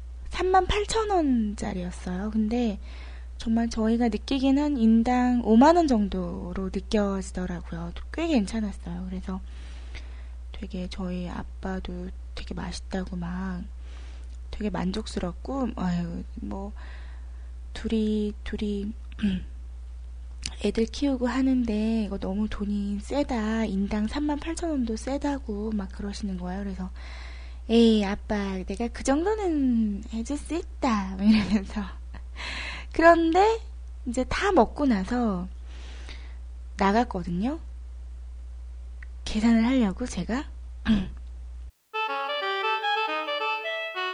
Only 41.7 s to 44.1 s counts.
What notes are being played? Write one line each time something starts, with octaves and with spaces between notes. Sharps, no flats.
A4
C#4
D5
G4
A4
G#5
A4
D#4
D5
A4
E5
F#4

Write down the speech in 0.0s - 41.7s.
3만 8천 원짜리였어요. 근데 정말 저희가 느끼기는 인당 5만 원 정도로 느껴지더라고요. 꽤 괜찮았어요. 그래서 되게 저희 아빠도 되게 맛있다고 막 되게 만족스럽고 아유 뭐 둘이 둘이 애들 키우고 하는데 이거 너무 돈이 세다. 인당 3만 8천 원도 세다고 막 그러시는 거예요. 그래서 에이 아빠 내가 그 정도는 해줄 수 있다 이러면서 그런데 이제 다 먹고 나서 나갔거든요. 계산을 하려고 제가.